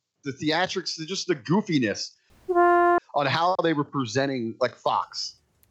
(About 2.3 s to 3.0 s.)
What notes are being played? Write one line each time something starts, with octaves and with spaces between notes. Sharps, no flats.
F#4
F4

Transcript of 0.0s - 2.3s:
the theatrics, just the goofiness